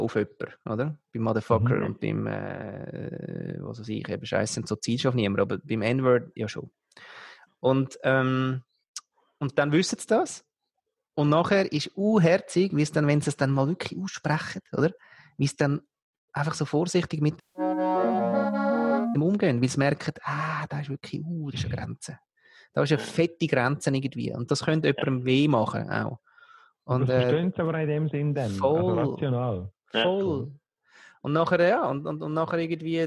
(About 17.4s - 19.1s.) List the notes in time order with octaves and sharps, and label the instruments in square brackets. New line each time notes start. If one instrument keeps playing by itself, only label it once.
[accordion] F#3 [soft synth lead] D#4
[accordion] F#3
[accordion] A#2 [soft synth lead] F#4
[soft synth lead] A#3
[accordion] A#2 [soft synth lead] G#3
[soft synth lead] F#3
[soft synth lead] G#3 [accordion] C#4
[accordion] C#4
[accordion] D#3 [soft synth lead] A#3
[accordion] G#3